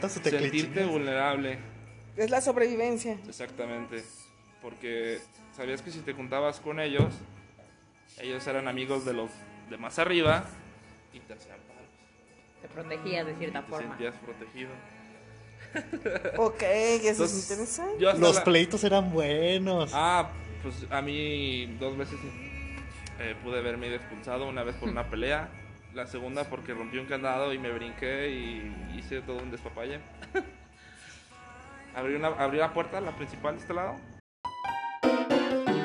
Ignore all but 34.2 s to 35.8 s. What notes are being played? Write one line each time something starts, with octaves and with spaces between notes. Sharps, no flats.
B5
G5 A#5
B3 C4 D#4 E4 A#4
B3 C#4 D4 F4 B4 C5
C4
D#3 G3 D4 F#4